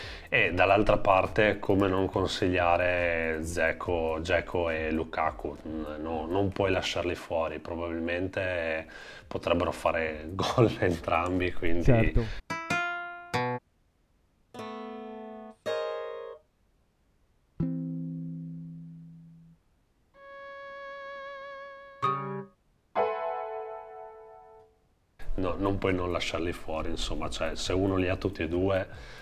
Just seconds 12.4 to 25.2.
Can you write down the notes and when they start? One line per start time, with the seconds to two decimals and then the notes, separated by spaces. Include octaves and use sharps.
12.50 E4
12.70 F4
13.34 B2
14.54 A3 B3
15.66 G#4 A#4 C5 C#5 D#5
17.60 E3 C4
20.20 C#5
22.03 C#3 G3 C#6 D#6
22.95 A4 B4 E5 F#5 G#5 C6